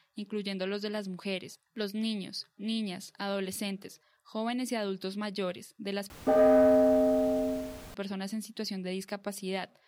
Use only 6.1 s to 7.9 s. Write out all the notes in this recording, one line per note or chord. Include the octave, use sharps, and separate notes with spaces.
C4 A4 D#5 G5